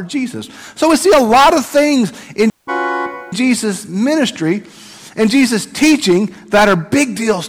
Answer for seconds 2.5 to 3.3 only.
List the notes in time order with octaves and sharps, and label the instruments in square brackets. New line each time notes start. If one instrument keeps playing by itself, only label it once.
[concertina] C#4 F4 F#4 B4 B5 C#6